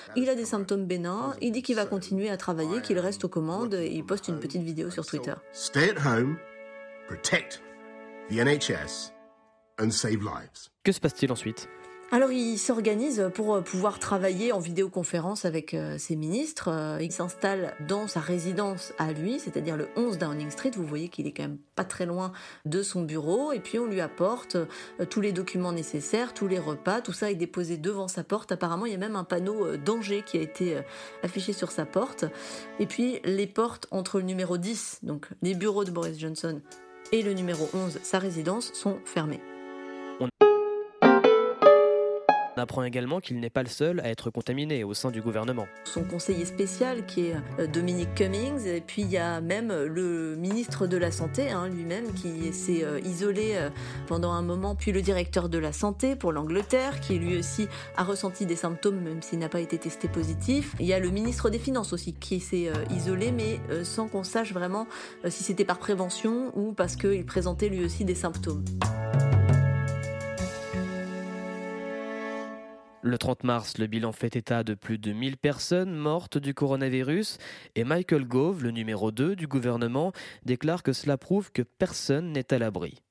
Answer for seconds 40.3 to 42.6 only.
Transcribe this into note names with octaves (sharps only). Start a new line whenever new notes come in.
G#4
A#3 C4 G4
A4 B4
G#4 D5
G#5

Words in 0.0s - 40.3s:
Il a des symptômes bénins, il dit qu'il va continuer à travailler, qu'il reste aux commandes et il poste une petite vidéo sur Twitter. Stay at home, protect the NHS and save lives. Que se passe-t-il ensuite? Alors il s'organise pour euh, pouvoir travailler en vidéoconférence avec euh, ses ministres. Euh, il s'installe dans sa résidence à lui, c'est-à-dire le 11 Downing Street. Vous voyez qu'il est quand même pas très loin de son bureau. Et puis on lui apporte tous les documents nécessaires, tous les repas. Tout ça est déposé devant sa porte. Apparemment il y a même un panneau danger qui a été affiché sur sa porte. Et puis les portes entre le numéro 10, donc les bureaux de Boris Johnson, et le numéro 11, sa résidence, sont fermées. On